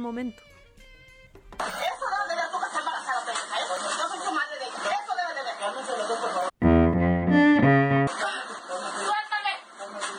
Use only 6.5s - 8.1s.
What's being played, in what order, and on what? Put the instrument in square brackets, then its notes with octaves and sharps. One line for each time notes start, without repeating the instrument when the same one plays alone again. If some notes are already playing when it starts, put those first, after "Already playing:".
[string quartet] E2
F2
D4
C#3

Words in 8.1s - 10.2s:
Suéltame.